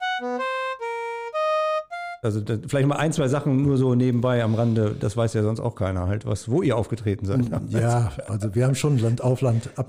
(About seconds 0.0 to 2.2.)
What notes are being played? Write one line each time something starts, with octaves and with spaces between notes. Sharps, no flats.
F#5
B3
C5
A#4
D#5
F5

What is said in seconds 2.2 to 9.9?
Also das, vielleicht mal ein, zwei Sachen nur so nebenbei am Rande. Das weiß ja sonst auch keiner halt, was, wo ihr aufgetreten seid. Ja, also wir haben schon Land auf Land ab.